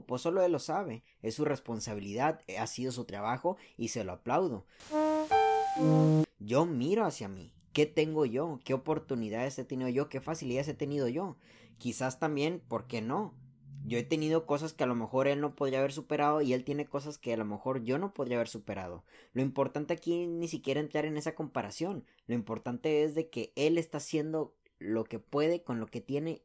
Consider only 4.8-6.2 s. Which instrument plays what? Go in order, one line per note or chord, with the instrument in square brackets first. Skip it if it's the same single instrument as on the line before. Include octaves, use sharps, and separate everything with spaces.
[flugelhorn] D#4
[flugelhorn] A4 [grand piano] G5
[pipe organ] D#3 [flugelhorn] C4